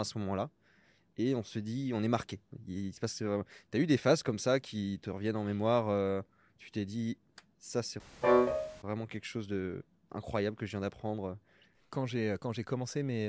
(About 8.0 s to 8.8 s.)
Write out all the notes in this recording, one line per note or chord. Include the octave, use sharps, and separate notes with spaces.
B2 C5 D5
C#5 D#5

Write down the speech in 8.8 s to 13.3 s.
vraiment quelque chose de incroyable que je viens d'apprendre quand j'ai quand j'ai commencé mes,